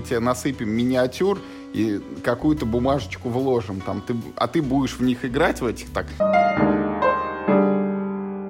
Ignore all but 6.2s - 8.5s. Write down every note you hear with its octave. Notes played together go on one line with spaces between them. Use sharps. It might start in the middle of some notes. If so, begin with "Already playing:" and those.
Already playing: G2 D#5
F5
D#2 D3 G#3
C5
D3 G3 G#4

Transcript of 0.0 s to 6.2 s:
тебе насыпем миниатюр и какую-то бумажечку вложим, там, ты, а ты будешь в них играть, в этих, так,